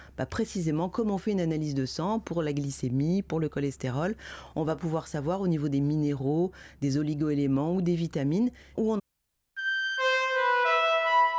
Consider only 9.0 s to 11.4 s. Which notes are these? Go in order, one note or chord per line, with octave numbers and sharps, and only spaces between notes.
G6
C5
B4
E5
B5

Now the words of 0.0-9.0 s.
bah précisément comme on fait une analyse de sang pour la glycémie, pour le cholestérol, on va pouvoir savoir au niveau des minéraux, des oligoéléments ou des vitamines où on